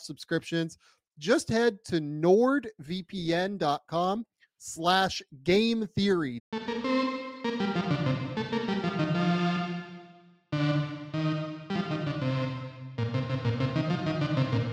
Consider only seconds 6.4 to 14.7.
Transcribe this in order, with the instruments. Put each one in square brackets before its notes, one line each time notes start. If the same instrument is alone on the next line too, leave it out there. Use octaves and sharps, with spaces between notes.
[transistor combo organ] A3
A#3
C4
A#3
G3
F3
D3
C3
A3
A#3
G3
F3
D#3
F3
D3
D#3
G3
F3
D#3
D3
C3
A#2
C3
C3
A#2
C3
D#3
F3
D#3
D3
C3
A#2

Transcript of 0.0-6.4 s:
subscriptions. Just head to nordvpn.com slash game theory,